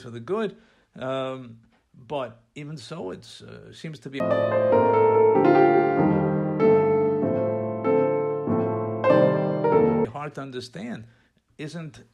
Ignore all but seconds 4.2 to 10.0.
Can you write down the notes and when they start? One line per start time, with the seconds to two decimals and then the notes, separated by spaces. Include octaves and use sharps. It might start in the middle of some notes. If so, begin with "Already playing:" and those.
Already playing: A2 F3 C4 D#5
4.31 D5
4.51 C5
4.72 A2 A3 C4 A#4
4.93 A4
5.14 A4
5.35 D3 F3 A3 G4
5.45 F4
5.55 G4
5.97 F2 D#3 G3
6.60 G2 D3 A3 A4
7.22 A2 F3 A3 C4
7.84 D3 F3 C4 A4
8.47 A2 F3 A3 C4
9.04 C5
9.10 C3 D#3 G3 D5
9.64 A#4
9.72 F2 D#3 A#3 A4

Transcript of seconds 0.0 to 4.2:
for the good. Um, but even so, it uh, seems to be